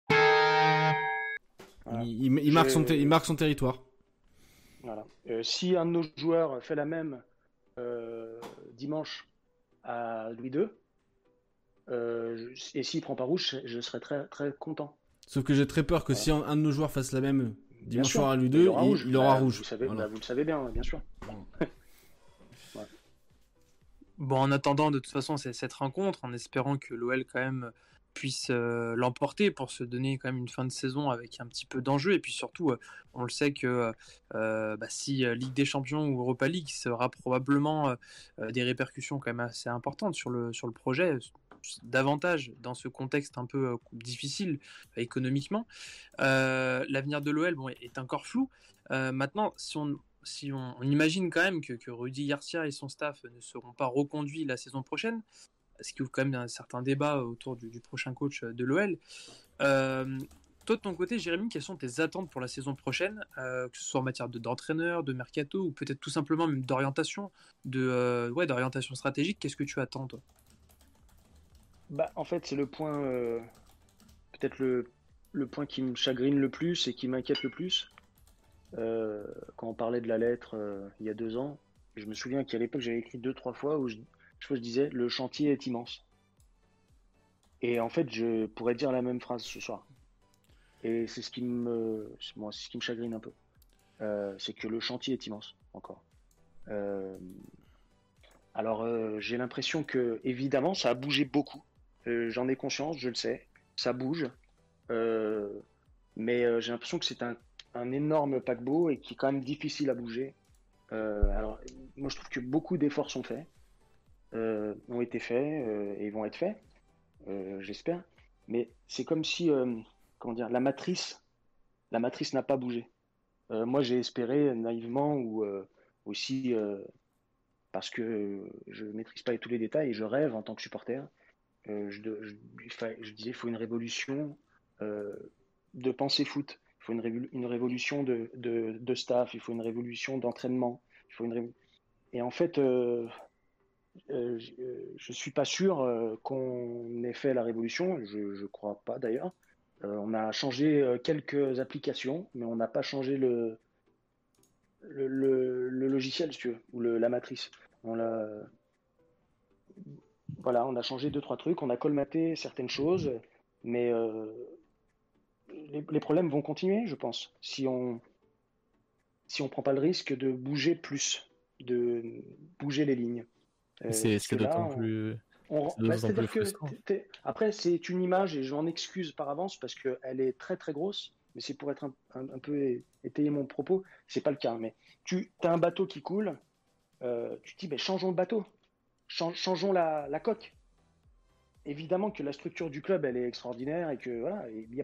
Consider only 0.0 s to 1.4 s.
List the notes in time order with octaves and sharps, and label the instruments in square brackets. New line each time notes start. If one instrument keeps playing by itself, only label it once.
[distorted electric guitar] D#3 [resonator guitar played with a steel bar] A4 [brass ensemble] G5 A#5 [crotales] G#6 C7 C#7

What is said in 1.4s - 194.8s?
Il, marque son il marque son territoire. Voilà. si un de nos joueurs fait la même dimanche à Louis II. Euh, et s'il prend pas rouge, je serais très très content. Sauf que j'ai très peur que si un, de nos joueurs fasse la même dimanche soir à Louis II, il aura rouge. Il, aura bah, rouge. Vous, savez, bah, vous le savez bien, bien sûr. Bon, en attendant, de toute façon, c'est cette rencontre, en espérant que l'OL quand même puisse euh, l'emporter pour se donner quand même une fin de saison avec un petit peu d'enjeu. Et puis surtout, euh, on le sait que euh, bah, si Ligue des Champions ou Europa League sera probablement des répercussions quand même assez importantes sur le, projet, davantage dans ce contexte un peu difficile économiquement. L'avenir de l'OL est encore flou. maintenant, si on imagine quand même que, Rudy Garcia et son staff ne seront pas reconduits la saison prochaine, ce qui ouvre quand même un certain débat autour du, prochain coach de l'OL. Euh, toi, de ton côté, Jérémy, quelles sont tes attentes pour la saison prochaine, euh, que ce soit en matière d'entraîneur, de, mercato, ou peut-être tout simplement même d'orientation, de, euh, ouais, d'orientation stratégique Qu'est-ce que tu attends, toi? Bah, En fait, c'est le point, peut-être le, le point qui me chagrine le plus et qui m'inquiète le plus. Quand on parlait de la lettre il y a deux ans, je me souviens qu'à l'époque j'avais écrit deux trois fois où je, je, disais le chantier est immense. Et en fait, je pourrais dire la même phrase ce soir. Et c'est ce qui me, moi, ce qui me chagrine un peu. Euh, c'est que le chantier est immense encore. alors j'ai l'impression que évidemment ça a bougé beaucoup. J'en ai conscience, je le sais, ça bouge. mais j'ai l'impression que c'est un un énorme paquebot et qui est quand même difficile à bouger. Euh, alors, moi, je trouve que beaucoup d'efforts sont faits, euh, ont été faits euh, et vont être faits, j'espère. Mais c'est comme si, comment dire, la matrice, la matrice n'a pas bougé. moi, j'ai espéré naïvement ou aussi parce que je maîtrise pas tous les détails et je rêve en tant que supporter. je, disais, il faut une révolution de pensée foot il faut une, révolution de, staff, il faut une révolution d'entraînement. Et en fait, euh, euh, je suis pas sûr euh, qu'on ait fait la révolution. Je ne crois pas d'ailleurs. Euh, on a changé euh, quelques applications, mais on n'a pas changé le, le, logiciel, si tu veux, ou la matrice. On l'a voilà, on a changé deux trois trucs, on a colmaté certaines choses, mais euh, les, problèmes vont continuer, je pense, si on si on prend pas le risque de bouger plus, de bouger les lignes. C'est d'autant plus. Bah, que après, c'est une image et je m'en excuse par avance parce qu'elle est très très grosse, mais c'est pour être un, peu étayer mon propos. C'est pas le cas, mais tu as un bateau qui coule, euh, tu te dis, ben, changeons le bateau, changeons la, la coque évidemment que la structure du club, elle est extraordinaire et que voilà, il n'y a